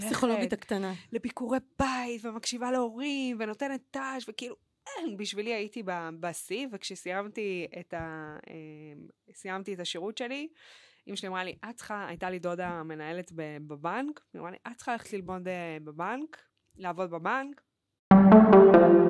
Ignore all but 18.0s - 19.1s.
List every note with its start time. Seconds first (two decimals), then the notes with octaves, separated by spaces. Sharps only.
18.11 G3
18.32 A3
18.53 G3
18.74 F3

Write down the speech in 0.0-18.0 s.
הפסיכולוגית הקטנה. לביקורי בית, ומקשיבה להורים, ונותנת ת"ש, וכאילו, אין, בשבילי הייתי בשיא, וכשסיימתי את, ה, אה, את השירות שלי, אמא שלי אמרה לי, את צריכה, הייתה לי דודה מנהלת בבנק, היא אמרה לי, את צריכה ללכת ללמוד בבנק, לעבוד בבנק,